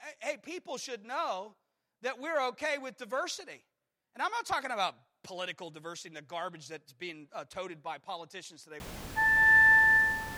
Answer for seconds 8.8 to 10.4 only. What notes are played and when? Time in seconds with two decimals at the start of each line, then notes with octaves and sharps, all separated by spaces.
9.17 A5